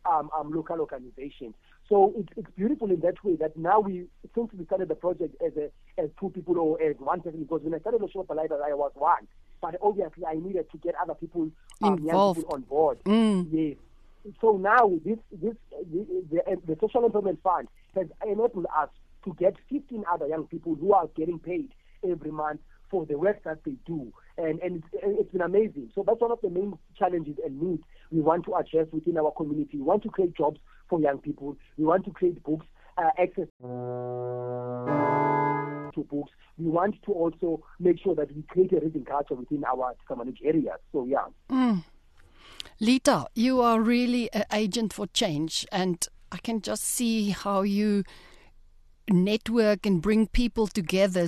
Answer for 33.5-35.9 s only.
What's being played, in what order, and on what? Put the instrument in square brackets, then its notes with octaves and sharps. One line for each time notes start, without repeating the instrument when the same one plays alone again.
[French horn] B2
[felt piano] D3 [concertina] D4 E4 G#4